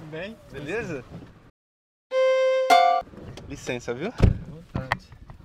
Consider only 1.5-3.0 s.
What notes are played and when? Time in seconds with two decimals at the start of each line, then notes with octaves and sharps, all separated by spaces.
2.12 C5
2.70 F5 F#5 D6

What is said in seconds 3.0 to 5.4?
Licença, viu? Vontade.